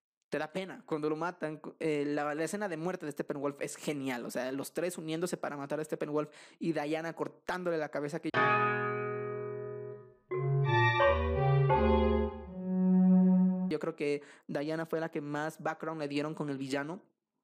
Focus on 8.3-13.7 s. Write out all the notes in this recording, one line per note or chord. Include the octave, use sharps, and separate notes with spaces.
B2 G#3
C#3 F#4 A4
A#2 A5 D6 A#6
D#2 B4 C#5 B5 C#6
C#3 G4
D2 C4 G4 G#4 C5 A5
F#3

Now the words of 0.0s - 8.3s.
te da pena cuando lo matan. Eh, la, escena de muerte de Steppenwolf es genial. O sea, los tres uniéndose para matar a Steppenwolf y Diana cortándole la cabeza, que